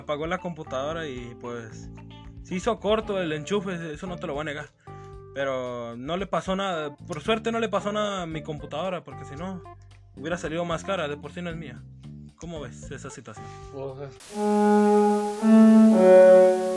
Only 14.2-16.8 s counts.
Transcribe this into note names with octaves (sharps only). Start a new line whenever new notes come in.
G#3
A3
F#3